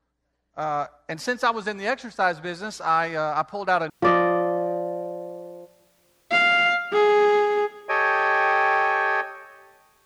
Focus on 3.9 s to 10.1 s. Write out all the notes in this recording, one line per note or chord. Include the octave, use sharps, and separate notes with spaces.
F3 D5 D#5
F5
G#4
G4 A4 C#5 D#5 G5 G#5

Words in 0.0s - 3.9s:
Uh, and since I was in the exercise business, I, uh, I pulled out a